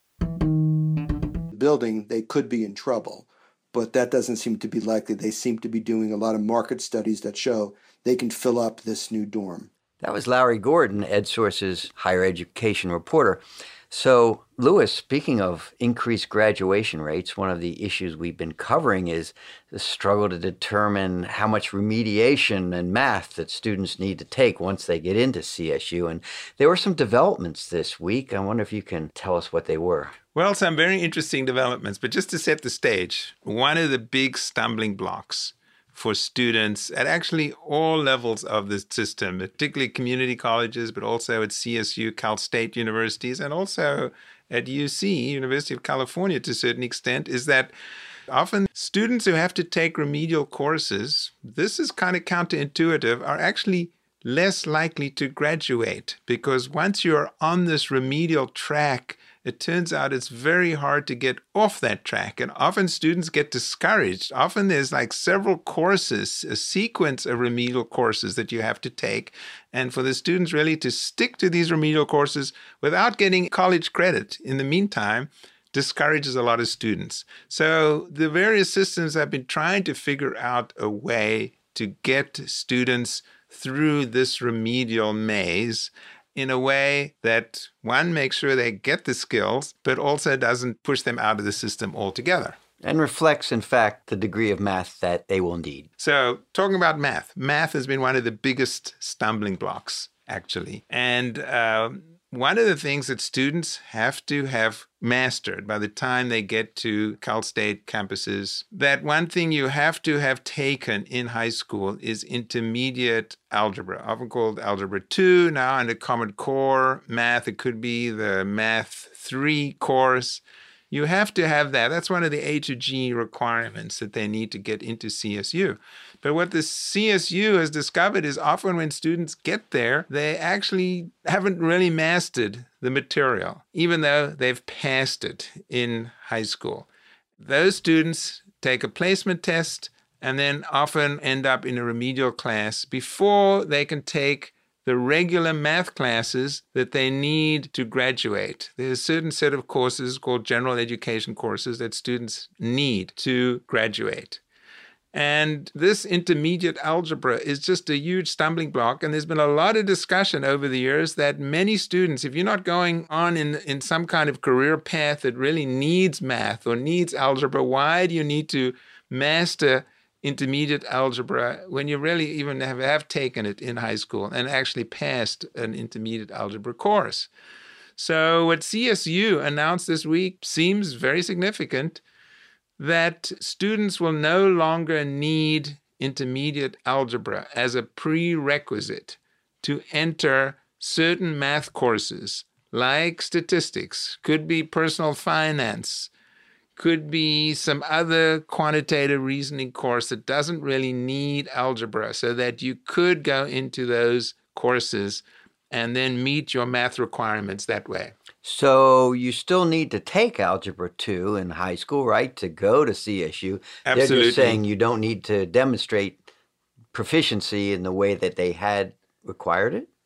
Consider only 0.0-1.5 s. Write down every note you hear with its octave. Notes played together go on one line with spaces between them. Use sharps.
E3
D#3
D3
D3
D3
E3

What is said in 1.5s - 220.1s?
building, they could be in trouble. But that doesn't seem to be likely. They seem to be doing a lot of market studies that show they can fill up this new dorm. That was Larry Gordon, EdSource's higher education reporter. So, Louis, speaking of increased graduation rates, one of the issues we've been covering is the struggle to determine how much remediation and math that students need to take once they get into CSU. And there were some developments this week. I wonder if you can tell us what they were. Well, some very interesting developments, but just to set the stage, one of the big stumbling blocks for students at actually all levels of the system, particularly community colleges, but also at CSU, Cal State universities, and also at UC, University of California to a certain extent, is that often students who have to take remedial courses, this is kind of counterintuitive, are actually less likely to graduate because once you're on this remedial track, it turns out it's very hard to get off that track. And often students get discouraged. Often there's like several courses, a sequence of remedial courses that you have to take. And for the students really to stick to these remedial courses without getting college credit in the meantime, discourages a lot of students. So the various systems have been trying to figure out a way to get students through this remedial maze in a way that one makes sure they get the skills, but also doesn't push them out of the system altogether. And reflects, in fact, the degree of math that they will need. So, talking about math, math has been one of the biggest stumbling blocks, actually. And um, one of the things that students have to have mastered by the time they get to Cal State campuses, that one thing you have to have taken in high school is intermediate algebra, often called Algebra 2, now under Common Core math. It could be the Math 3 course. You have to have that. That's one of the A to G requirements that they need to get into CSU. But what the CSU has discovered is often when students get there, they actually haven't really mastered the material, even though they've passed it in high school. Those students take a placement test and then often end up in a remedial class before they can take the regular math classes that they need to graduate. There's a certain set of courses called general education courses that students need to graduate. And this intermediate algebra is just a huge stumbling block. And there's been a lot of discussion over the years that many students, if you're not going on in, in some kind of career path that really needs math or needs algebra, why do you need to master intermediate algebra when you really even have, have taken it in high school and actually passed an intermediate algebra course. So, what CSU announced this week seems very significant that students will no longer need intermediate algebra as a prerequisite to enter certain math courses like statistics, could be personal finance, could be some other quantitative reasoning course that doesn't really need algebra, so that you could go into those courses and then meet your math requirements that way. So you still need to take Algebra 2 in high school, right, to go to CSU. Absolutely. They're just saying you don't need to demonstrate proficiency in the way that they had required it?